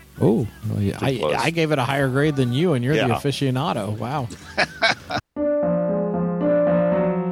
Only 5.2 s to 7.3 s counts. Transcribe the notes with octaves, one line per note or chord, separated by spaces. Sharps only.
D4
F3
G#3
F3
D4
F3
F#3